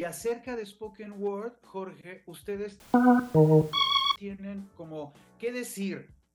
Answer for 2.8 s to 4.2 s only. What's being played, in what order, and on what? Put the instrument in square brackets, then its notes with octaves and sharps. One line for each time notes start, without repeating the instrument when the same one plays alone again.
[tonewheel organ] B3
D#3
C#6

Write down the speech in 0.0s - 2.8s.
acerca de Spoken Word, Jorge, ustedes